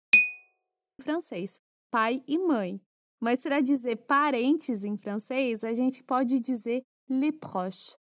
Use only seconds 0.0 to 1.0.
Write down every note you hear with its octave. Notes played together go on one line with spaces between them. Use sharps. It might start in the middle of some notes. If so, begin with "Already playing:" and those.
D#7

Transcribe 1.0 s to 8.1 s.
francês, pai e mãe. Mas para dizer parentes em francês, a gente pode dizer les proches,